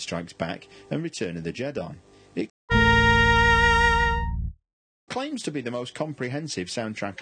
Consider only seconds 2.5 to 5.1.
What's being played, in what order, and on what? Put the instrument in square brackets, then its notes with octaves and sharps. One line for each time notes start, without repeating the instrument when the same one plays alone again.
[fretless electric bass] D1 A1 A3 [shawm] A#4 [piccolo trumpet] A#5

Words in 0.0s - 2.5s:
Strikes Back, and Return of the Jedi. It